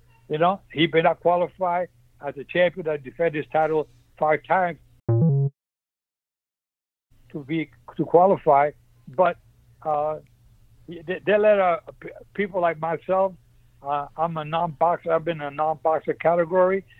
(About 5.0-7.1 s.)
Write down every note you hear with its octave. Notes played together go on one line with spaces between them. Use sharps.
A#2
E3
C#3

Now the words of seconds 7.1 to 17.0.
to be to qualify, but uh, they, they let uh, people like myself. Uh, I'm a non-boxer. I've been in a non-boxer category,